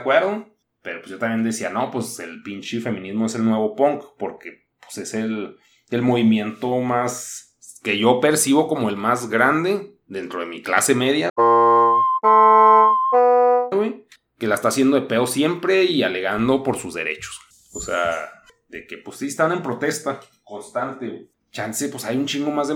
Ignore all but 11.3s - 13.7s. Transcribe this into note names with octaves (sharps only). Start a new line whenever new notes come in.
A#2 C6
A3 C6
B3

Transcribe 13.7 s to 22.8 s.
güey, que la está haciendo de peo siempre y alegando por sus derechos. O sea, de que pues sí están en protesta constante, Chance, pues hay un chingo más de